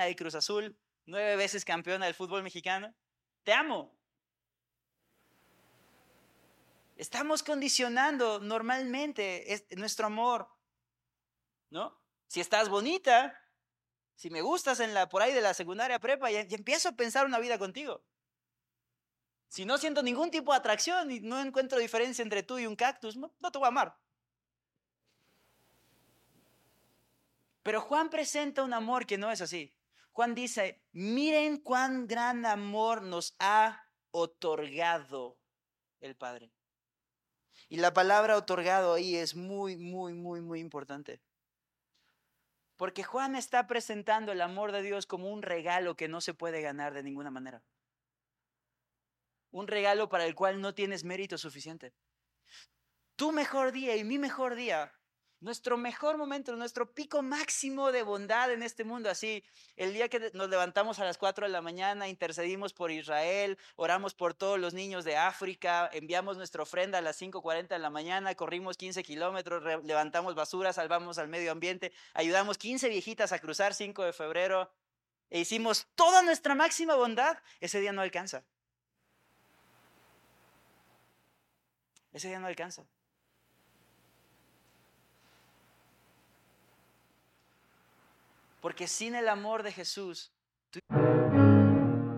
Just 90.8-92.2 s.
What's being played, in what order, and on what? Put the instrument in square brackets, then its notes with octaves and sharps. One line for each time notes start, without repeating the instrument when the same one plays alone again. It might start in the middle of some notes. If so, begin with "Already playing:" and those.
[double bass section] B2 D3 D#3
G#2 D3 D#3 C#4
A#2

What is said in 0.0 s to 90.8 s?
de Cruz Azul, nueve veces campeona del fútbol mexicano, te amo. Estamos condicionando normalmente nuestro amor, ¿no? Si estás bonita, si me gustas en la, por ahí de la secundaria prepa, ya, empiezo a pensar una vida contigo. Si no siento ningún tipo de atracción y no encuentro diferencia entre tú y un cactus, no te voy a amar. Pero Juan presenta un amor que no es así. Juan dice, miren cuán gran amor nos ha otorgado el Padre. Y la palabra otorgado ahí es muy, muy, muy, muy importante. Porque Juan está presentando el amor de Dios como un regalo que no se puede ganar de ninguna manera. Un regalo para el cual no tienes mérito suficiente. Tu mejor día y mi mejor día nuestro mejor momento, nuestro pico máximo de bondad en este mundo. Así, el día que nos levantamos a las 4 de la mañana, intercedimos por Israel, oramos por todos los niños de África, enviamos nuestra ofrenda a las 5.40 de la mañana, corrimos 15 kilómetros, levantamos basura, salvamos al medio ambiente, ayudamos 15 viejitas a cruzar 5 de febrero e hicimos toda nuestra máxima bondad. Ese día no alcanza. Ese día no alcanza. Porque sin el amor de Jesús, tú